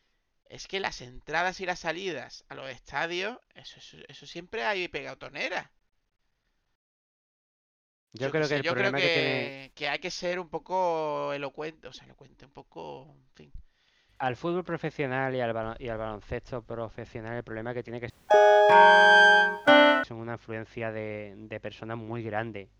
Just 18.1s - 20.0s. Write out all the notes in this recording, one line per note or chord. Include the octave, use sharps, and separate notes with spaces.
G#4 D#5 F#5 G#5
F#3 G#3 G6
C4 D4 E5 F#6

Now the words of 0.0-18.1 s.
es que las entradas y las salidas a los estadios, eso, eso, eso siempre hay pegatonera. Yo, qué creo sé, que el yo creo problema que, tiene. que, que hay que ser un poco elocuente, o sea, elocuente, un poco, en fin. Al fútbol profesional y al, balon- y al baloncesto profesional, el problema que tiene que